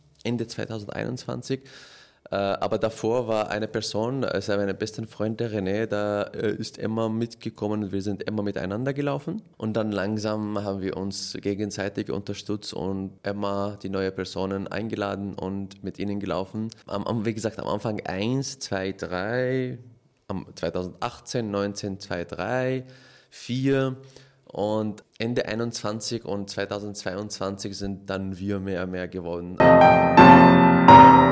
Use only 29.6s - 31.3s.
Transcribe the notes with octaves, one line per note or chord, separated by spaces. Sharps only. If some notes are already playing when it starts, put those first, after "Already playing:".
Already playing: E2 C3 F3 A3 D#5
G5
F#1 F2 C3 F3 A5
F1 E2 C3 A#5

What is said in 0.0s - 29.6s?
Ende 2021. Äh, aber davor war eine Person, also meine besten Freund, der René, da äh, ist immer mitgekommen und wir sind immer miteinander gelaufen. Und dann langsam haben wir uns gegenseitig unterstützt und immer die neuen Personen eingeladen und mit ihnen gelaufen. Am, wie gesagt, am Anfang 1, 2, 3, 2018, 19, 2, 3, 4 und Ende 21 und 2022 sind dann wir mehr und mehr geworden.